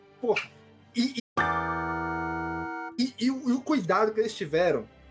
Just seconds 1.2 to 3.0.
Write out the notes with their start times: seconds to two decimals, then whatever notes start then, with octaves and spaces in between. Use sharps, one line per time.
1.37 E2 A#4 F#5 D6 G6 A6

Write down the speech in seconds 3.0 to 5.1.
e, e, o, e, o cuidado que eles tiveram